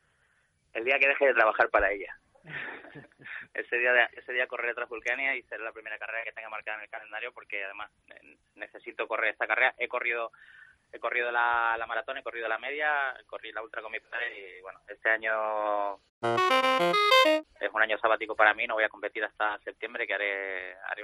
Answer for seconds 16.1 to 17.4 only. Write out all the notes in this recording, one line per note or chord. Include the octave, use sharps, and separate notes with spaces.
A#2
F#4
C4
C4
F3
G#4
C5
D#4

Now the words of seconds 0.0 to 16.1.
El día que deje de trabajar para ella. ese día ese día correré Transvulcania y será la primera carrera que tenga marcada en el calendario porque además necesito correr esta carrera. He corrido he corrido la, la maratón, he corrido la media, corrí la ultra con mi padre y bueno, este año